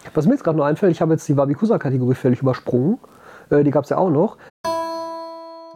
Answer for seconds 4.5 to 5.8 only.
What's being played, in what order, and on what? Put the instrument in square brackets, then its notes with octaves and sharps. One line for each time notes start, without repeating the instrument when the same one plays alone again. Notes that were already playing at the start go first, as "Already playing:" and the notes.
[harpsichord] E4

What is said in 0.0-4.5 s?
Was mir jetzt gerade noch einfällt, ich habe jetzt die Wabikusa-Kategorie völlig übersprungen. Äh, die gab es ja auch noch.